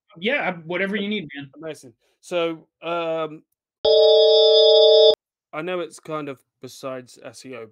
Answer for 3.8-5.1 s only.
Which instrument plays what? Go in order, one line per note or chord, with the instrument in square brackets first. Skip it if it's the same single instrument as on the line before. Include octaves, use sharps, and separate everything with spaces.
[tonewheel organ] A4 D5 D#5 G#5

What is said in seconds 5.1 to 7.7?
I know it's kind of besides SEO,